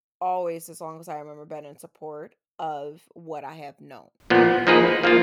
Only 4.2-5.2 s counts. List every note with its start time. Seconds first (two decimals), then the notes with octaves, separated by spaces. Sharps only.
4.30 A#2 F3 B3
4.67 F3 A#3 D#4 G#4 B4
5.03 F3 A#3 F4